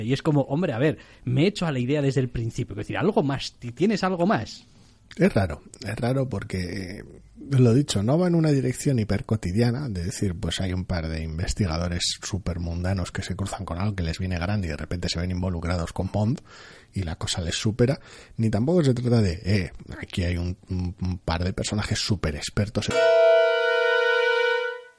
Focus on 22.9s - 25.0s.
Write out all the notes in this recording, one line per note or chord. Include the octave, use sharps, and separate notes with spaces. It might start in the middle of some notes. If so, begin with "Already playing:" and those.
A#4 B4 E5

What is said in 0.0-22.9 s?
Y es como, hombre, a ver, me he hecho a la idea desde el principio. Es decir, algo más, ¿tienes algo más? Es raro, es raro porque, lo dicho, no va en una dirección hipercotidiana, de decir, pues hay un par de investigadores super mundanos que se cruzan con algo que les viene grande y de repente se ven involucrados con Bond y la cosa les supera, ni tampoco se trata de, eh, aquí hay un, un par de personajes super expertos